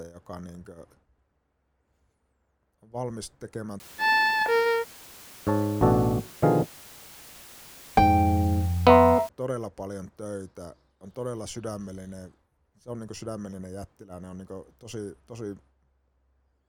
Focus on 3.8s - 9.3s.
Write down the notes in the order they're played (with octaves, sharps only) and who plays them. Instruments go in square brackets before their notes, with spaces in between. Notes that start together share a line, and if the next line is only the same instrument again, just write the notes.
[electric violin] A5
A#4
[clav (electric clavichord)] G#2 C#5 A5
A1 B2 D4 F#4 A4
B2 D3 D#3 F3 G#4 F5
[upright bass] F2 [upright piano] G#2 [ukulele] G5
[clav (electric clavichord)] B3 [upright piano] E5 A#5 C6